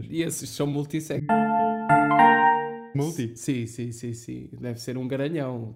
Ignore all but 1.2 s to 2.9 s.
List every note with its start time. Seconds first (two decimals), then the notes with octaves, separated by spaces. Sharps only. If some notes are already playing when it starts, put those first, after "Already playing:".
Already playing: D3
1.29 A3 F5 A5
1.59 A3
1.89 D3 F5 A5
2.11 C6
2.19 A#3 G5 A#5